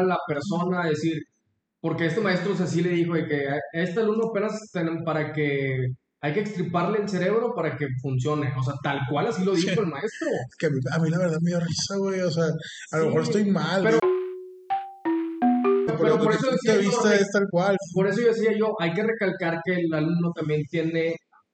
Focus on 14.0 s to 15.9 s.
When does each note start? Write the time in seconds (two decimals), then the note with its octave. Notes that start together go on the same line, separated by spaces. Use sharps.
14.02 F#4
14.70 G5
15.05 E4
15.42 B3
15.64 G4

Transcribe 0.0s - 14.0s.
a la persona, decir, porque este maestro así le dijo de que a este alumno apenas para que hay que extriparle el cerebro para que funcione. O sea, tal cual así lo dijo Sí. el maestro. Es que a mí, a mí la verdad me dio risa, güey. O sea, a lo mejor estoy mal, pero-